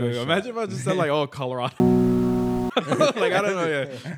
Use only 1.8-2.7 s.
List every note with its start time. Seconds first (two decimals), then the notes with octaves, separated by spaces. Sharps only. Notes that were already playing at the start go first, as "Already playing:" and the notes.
Already playing: B2 F#3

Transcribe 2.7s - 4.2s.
like I don't know. Yeah.